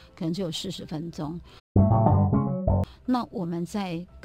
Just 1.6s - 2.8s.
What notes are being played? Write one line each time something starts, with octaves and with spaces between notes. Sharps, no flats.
G2 A3
A2 C#3 F#3
G2 D3 G3 G#3
C#3 G#3 C#4
F#3
F#1